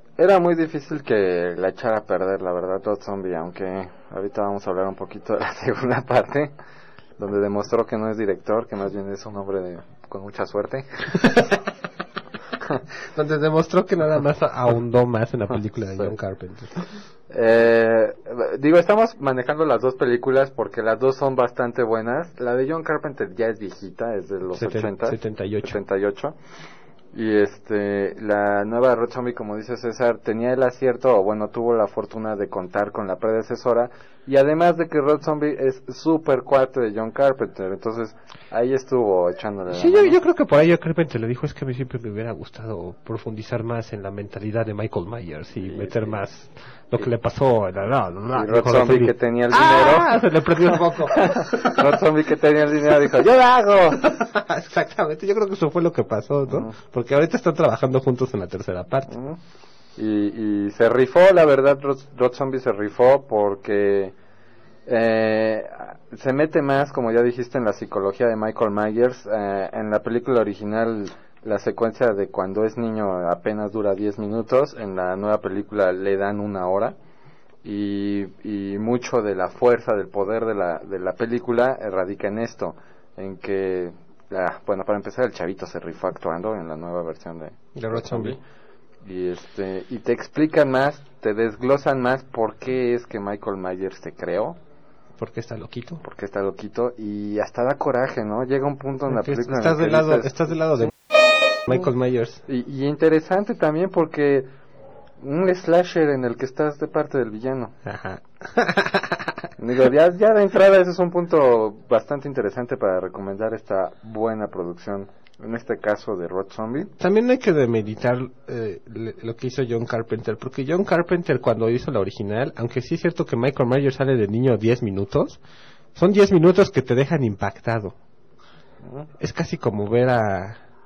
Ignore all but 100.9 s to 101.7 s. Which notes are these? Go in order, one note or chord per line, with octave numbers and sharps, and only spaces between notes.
D#5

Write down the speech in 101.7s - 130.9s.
Michael Myers. y, y interesante también porque un slasher en el que estás de parte del villano. Ajá. Digo, ya, ya de entrada ese es un punto bastante interesante para recomendar esta buena producción, en este caso de Road Zombie. También hay que demeritar eh, lo que hizo John Carpenter, porque John Carpenter cuando hizo la original, aunque sí es cierto que Michael Myers sale de niño 10 minutos, son 10 minutos que te dejan impactado. Es casi como ver a,